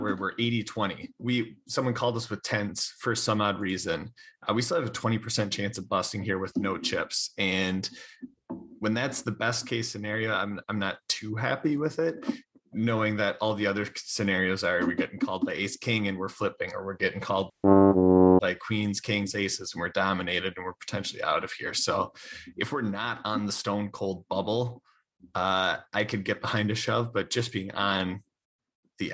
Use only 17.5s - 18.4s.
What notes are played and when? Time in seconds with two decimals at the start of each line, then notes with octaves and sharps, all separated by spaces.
17.64 G2
17.94 F#2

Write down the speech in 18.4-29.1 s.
by queens, kings, aces, and we're dominated and we're potentially out of here. So if we're not on the stone cold bubble, uh, I could get behind a shove, but just being on the